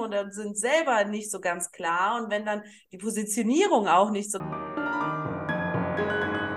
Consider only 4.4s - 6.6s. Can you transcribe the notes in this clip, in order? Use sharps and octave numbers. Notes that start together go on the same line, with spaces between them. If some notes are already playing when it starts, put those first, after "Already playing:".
Already playing: D#2 F#3 D#6
D#3 D6
D4 F6
A#5
B5
D#3 D6
F#1
F2 G#6
F#1
G#3 G#6
F#6
G#2 G#6
F#6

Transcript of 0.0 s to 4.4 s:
und sind selber nicht so ganz klar und wenn dann die Positionierung auch nicht so